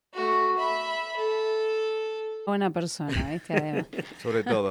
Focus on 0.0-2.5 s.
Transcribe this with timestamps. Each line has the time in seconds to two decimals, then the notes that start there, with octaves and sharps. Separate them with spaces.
0.14 A3 F#4
0.57 E5 B5
1.17 A4